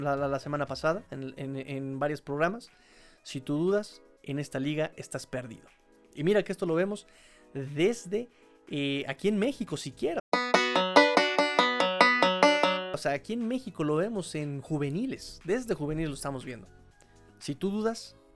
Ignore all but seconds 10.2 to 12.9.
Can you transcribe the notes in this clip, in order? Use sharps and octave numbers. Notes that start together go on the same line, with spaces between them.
B3
B3 F#4
F#3
D4 B4
D4 F#4
D4
B3
F#3
B3
F#3
D4
F#3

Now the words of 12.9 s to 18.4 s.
O sea, aquí en México lo vemos en juveniles. Desde juveniles lo estamos viendo. Si tú dudas,